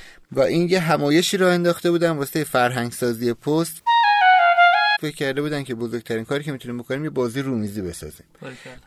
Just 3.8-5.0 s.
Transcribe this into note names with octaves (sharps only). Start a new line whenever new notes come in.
A#5
G#5
F#5
F5
F5
G#5